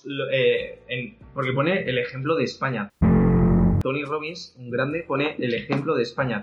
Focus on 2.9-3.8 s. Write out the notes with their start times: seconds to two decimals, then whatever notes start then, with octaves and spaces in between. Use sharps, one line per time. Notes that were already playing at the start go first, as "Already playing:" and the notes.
3.02 F#1 F3 A3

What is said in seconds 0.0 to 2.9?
lo- eh, en- porque pone el ejemplo de España.